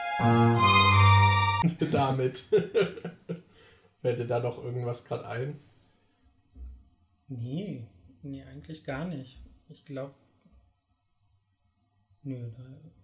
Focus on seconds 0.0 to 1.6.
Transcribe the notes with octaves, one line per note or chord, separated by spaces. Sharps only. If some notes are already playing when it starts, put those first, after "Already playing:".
Already playing: F5 G#5
A#2
G2 C6 D#6
A#5 D6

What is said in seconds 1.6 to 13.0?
damit. Fällt dir da noch irgendwas gerade ein? Nee, nee, eigentlich gar nicht. Ich glaube, nö, da